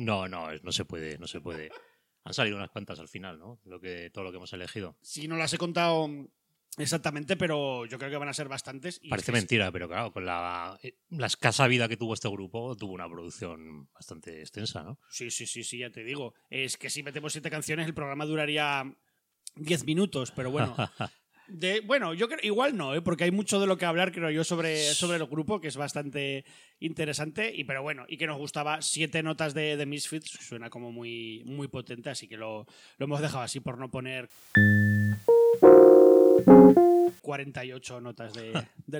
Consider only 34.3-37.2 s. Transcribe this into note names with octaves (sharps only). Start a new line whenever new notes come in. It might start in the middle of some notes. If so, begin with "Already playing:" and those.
G#2 A6
A#4
D#4 F4 F#4 A#4 C5
F#3 C4 C#4 G#4
F4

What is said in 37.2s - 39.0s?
48 notas de, de